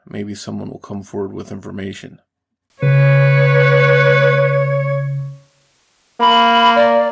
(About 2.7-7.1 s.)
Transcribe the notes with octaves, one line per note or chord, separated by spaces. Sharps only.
C#3 B4 C#5
A#3 B5
D5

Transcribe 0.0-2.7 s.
Maybe someone will come forward with information.